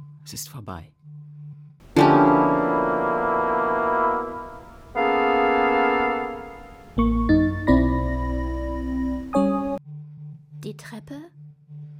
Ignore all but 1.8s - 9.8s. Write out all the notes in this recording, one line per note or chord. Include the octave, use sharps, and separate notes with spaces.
B2 D3 F3 A#3 C#4 E4 G4
A#3 B3 C#4 G#4 A4 F5
A1 A#3 C#6
F#2 D#4 A6
B1 C4 E4 D5 B5 A#6
G3 C#4 C#5 G#5 D#6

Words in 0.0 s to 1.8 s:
es ist vorbei.